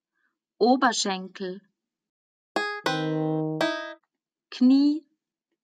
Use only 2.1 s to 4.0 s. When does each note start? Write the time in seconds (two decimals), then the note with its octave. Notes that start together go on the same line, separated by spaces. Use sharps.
2.56 G#4
2.86 D#3 C4 B4
3.61 D#4 E4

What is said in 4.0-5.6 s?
Knie,